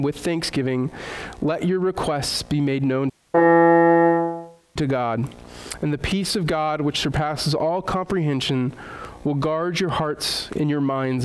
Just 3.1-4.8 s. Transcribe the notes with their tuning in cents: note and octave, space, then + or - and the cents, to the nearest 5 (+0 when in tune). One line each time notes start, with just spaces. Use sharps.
E3 +35